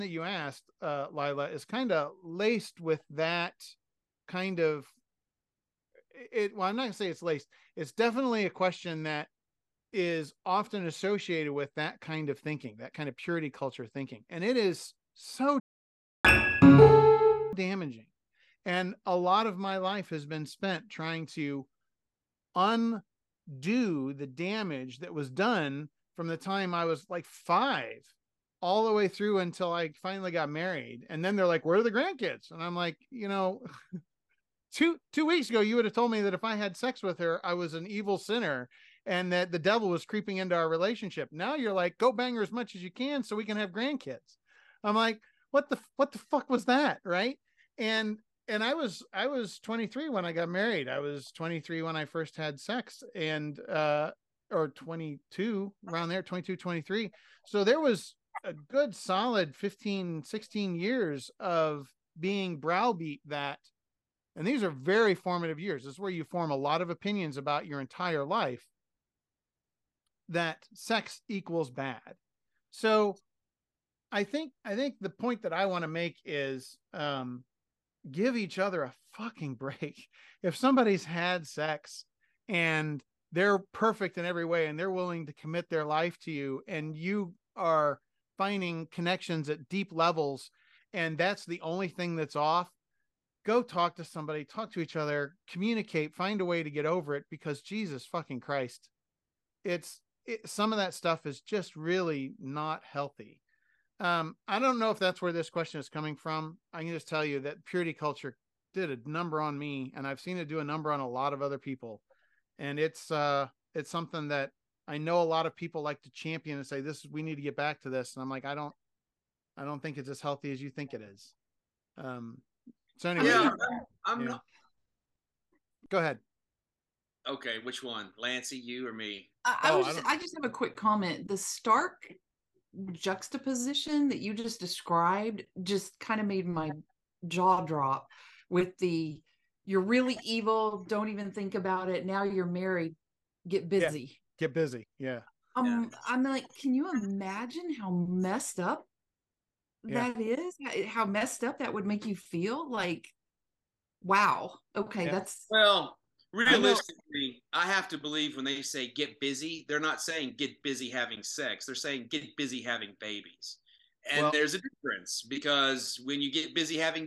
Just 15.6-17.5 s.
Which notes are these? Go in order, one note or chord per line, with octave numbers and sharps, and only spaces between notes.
G#6 D#7 E7
C#3
G#4 A4